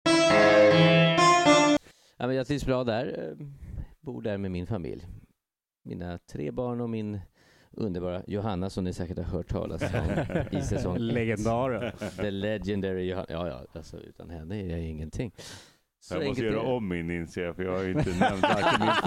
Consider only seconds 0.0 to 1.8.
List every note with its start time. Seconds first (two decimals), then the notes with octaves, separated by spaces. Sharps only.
0.06 E4
0.30 G#2
0.71 E3
1.18 F4
1.46 D4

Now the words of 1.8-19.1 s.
Ja, men jag trivs bra där. Bor där med min familj. Mina tre barn och min underbara Johanna som ni säkert har hört talas om i säsong. Legendaren. The legendary Johanna. Ja, ja, alltså utan henne är jag ingenting. Så jag måste göra det. om min inser jag, för jag har ju inte nämnt varken min